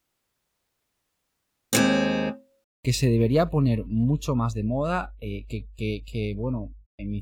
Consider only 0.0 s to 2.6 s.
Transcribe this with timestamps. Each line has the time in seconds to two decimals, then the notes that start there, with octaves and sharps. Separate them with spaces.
1.73 D#2 G#3 C4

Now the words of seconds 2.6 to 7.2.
que se debería poner mucho más de moda, eh, que, que, que, bueno, en mi